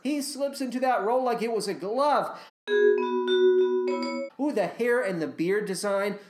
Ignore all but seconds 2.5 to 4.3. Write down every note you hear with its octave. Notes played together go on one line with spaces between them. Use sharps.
B3 F#4 G#4
B3 F#4
B3 F#4
B3 F#4
B3 E4 C#5
C#5